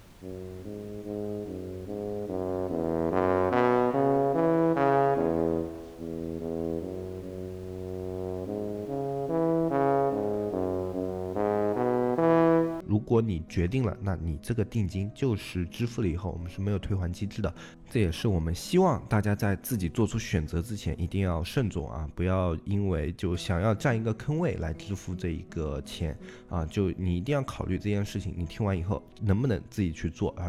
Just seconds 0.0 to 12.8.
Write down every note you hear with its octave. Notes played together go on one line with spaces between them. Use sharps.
F#2
G#2
G#2
F#2
G#2
F#2
E2
F#2
B2
C#3
E3
C#3
E2
E2
E2
F#2
F#2
G#2
C#3
E3
C#3
G#2
F#2
F#2
G#2
B2
E3